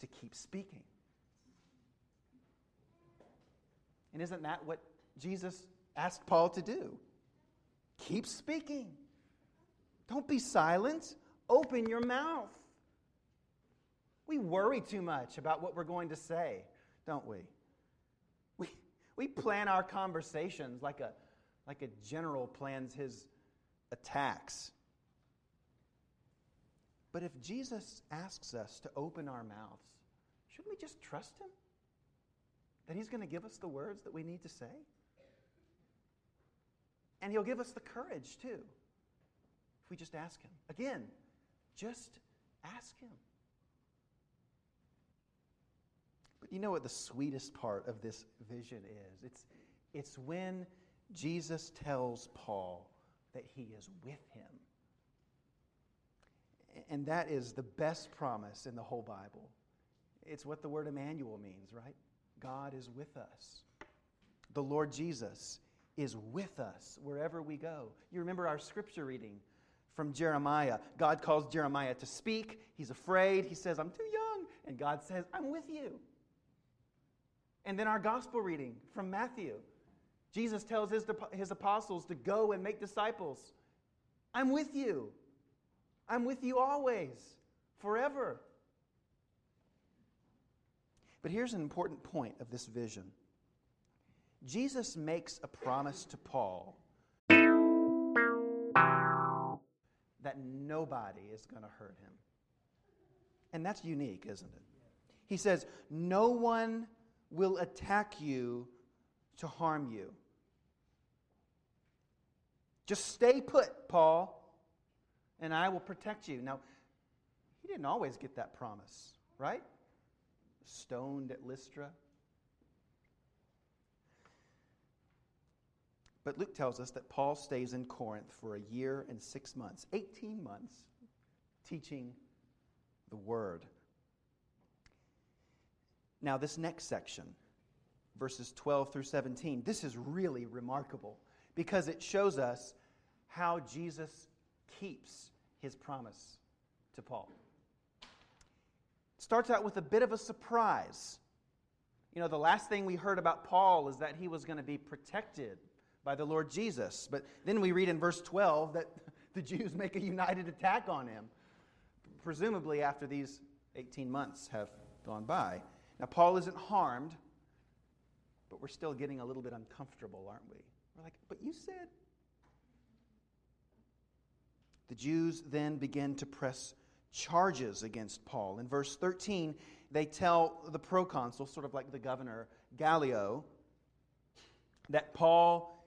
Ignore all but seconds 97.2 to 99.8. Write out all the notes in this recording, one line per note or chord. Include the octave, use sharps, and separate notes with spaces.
C4 D#4 E4 A4 B4
A#3
C3 E3 F#3